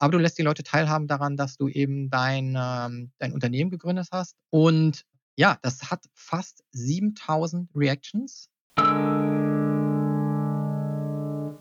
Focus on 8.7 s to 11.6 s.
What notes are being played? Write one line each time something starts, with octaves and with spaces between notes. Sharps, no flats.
D3 G#3 A#4 E6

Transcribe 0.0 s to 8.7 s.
aber du lässt die Leute teilhaben daran, dass du eben dein, ähm, dein Unternehmen gegründet hast. Und ja, das hat fast 7000 Reactions